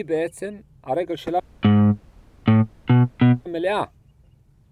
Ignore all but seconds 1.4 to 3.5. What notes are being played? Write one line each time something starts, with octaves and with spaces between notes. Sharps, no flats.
G#2
A2
B2
B2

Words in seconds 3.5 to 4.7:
מלאה.